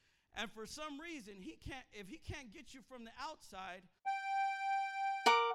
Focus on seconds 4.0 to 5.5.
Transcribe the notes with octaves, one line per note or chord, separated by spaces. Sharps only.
G5
A#4 F#5 D6